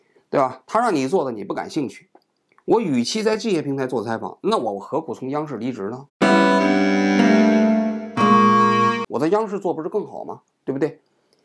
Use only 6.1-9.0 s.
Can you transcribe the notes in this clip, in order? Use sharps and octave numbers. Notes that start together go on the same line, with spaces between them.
G3 B3 C#4 E4
G2 B3
A3 A#3
A#2 G#3 A#3 C#6